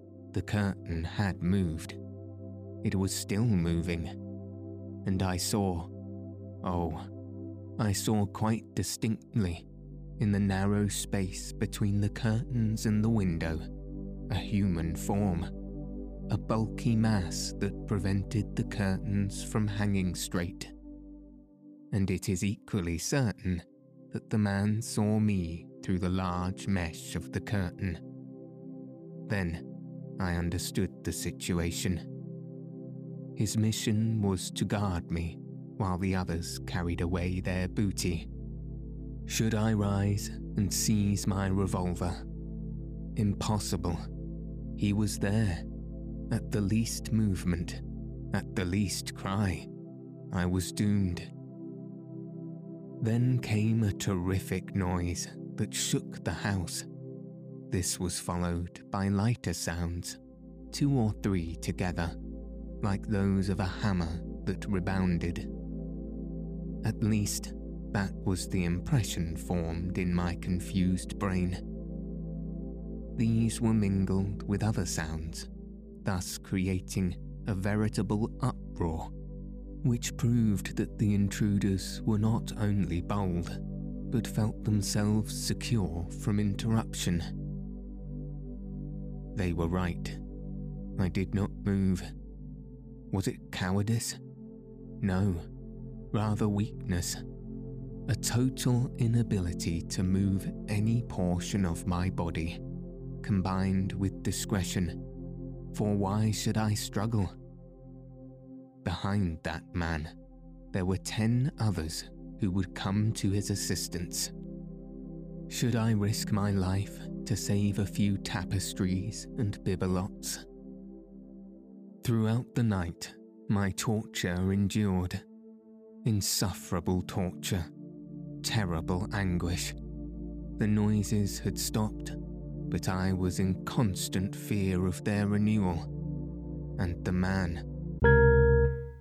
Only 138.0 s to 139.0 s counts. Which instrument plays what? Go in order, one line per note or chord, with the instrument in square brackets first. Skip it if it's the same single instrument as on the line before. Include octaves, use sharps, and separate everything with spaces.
[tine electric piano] C#2 C3 A#4 G#6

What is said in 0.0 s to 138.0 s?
The curtain had moved. it was still moving, and I saw, oh, I saw quite distinctly, in the narrow space between the curtains and the window, a human form, a bulky mass that prevented the curtains from hanging straight. And it is equally certain that the man saw me through the large mesh of the curtain. Then I understood the situation. His mission was to guard me while the others carried away their booty. Should I rise and seize my revolver? Impossible. He was there. At the least movement, at the least cry, I was doomed. Then came a terrific noise that shook the house. This was followed by lighter sounds, two or three together, like those of a hammer that rebounded. At least, that was the impression formed in my confused brain. These were mingled with other sounds, thus creating a veritable uproar, which proved that the intruders were not only bold, but felt themselves secure from interruption. They were right. I did not move. Was it cowardice? No, rather weakness. A total inability to move any portion of my body, combined with discretion. For why should I struggle? Behind that man, there were ten others who would come to his assistance. Should I risk my life to save a few tapestries and bibelots? Throughout the night, my torture endured. Insufferable torture, terrible anguish. The noises had stopped, but I was in constant fear of their renewal. And the man,